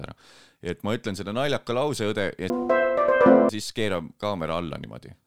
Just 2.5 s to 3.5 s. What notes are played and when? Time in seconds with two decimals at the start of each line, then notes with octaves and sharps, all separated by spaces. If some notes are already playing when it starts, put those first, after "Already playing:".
Already playing: B3 F4
2.69 C5 E5
2.97 D5
3.08 C5
3.21 B4 D5
3.26 A3 C4 F4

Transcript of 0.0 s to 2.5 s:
ära. et ma ütlen selle naljaka lause õde ja